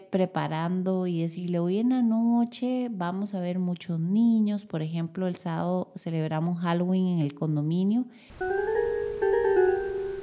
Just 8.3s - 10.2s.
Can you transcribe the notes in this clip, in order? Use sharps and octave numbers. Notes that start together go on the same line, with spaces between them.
F#4
G4
G#4
A4
G#4 A#4
G4 A4
G#4 A#4
G4 A4
F#4 G#4
G4